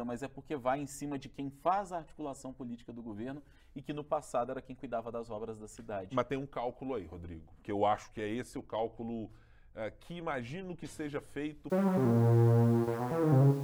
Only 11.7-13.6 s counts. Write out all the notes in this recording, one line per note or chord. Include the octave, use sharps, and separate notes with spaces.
F#3
G3
F#3
C3
A#2
A#2
B2
E3
D#3
C3
C#3